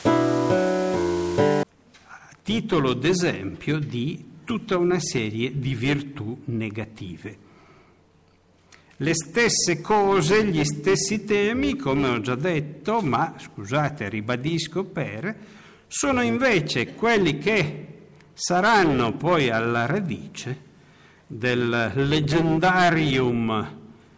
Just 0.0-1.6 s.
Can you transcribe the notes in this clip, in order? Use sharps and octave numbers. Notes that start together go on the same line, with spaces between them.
B2 D4 E4
F#3
F2
D3 G3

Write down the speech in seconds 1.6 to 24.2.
titolo d'esempio di tutta una serie di virtù negative. Le stesse cose, gli stessi temi, come ho già detto, ma scusate, ribadisco per, sono invece quelli che saranno poi alla radice del leggendarium